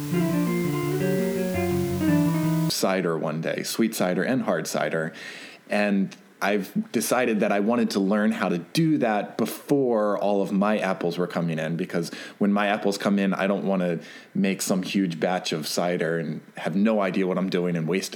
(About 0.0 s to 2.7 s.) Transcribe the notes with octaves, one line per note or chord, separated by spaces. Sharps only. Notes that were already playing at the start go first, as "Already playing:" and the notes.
Already playing: D3
F3 F4
E4
F3 D4
A#3 F4
D3
F4
D3
F#4
F#3 G4
A#3
F#3
F#2 F4
C#3
F#2
D#4
E3 D4
E3
D#4
E3